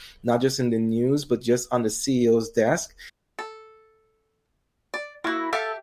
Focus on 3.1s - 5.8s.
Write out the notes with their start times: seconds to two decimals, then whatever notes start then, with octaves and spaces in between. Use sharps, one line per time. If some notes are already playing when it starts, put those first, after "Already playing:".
3.39 A4
4.94 D5
5.24 A#3 E4 F#4
5.53 G4 A4 E5 F5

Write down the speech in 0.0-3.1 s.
not just in the news but just on the CEO's desk.